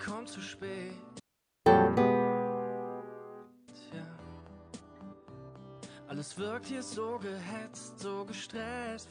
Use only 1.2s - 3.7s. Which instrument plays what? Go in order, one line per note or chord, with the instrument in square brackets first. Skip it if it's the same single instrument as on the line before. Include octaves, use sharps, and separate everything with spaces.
[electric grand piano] F2 A#2 G3 [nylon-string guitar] F#3 A4 G5
[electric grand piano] B2 G#3 G4 [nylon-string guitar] B3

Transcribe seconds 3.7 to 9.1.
ja. Alles wirkt hier so gehetzt, so gestresst,